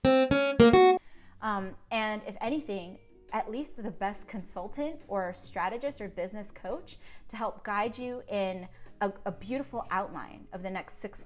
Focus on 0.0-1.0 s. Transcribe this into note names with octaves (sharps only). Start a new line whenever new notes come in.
C4
C#4
A#3
F#4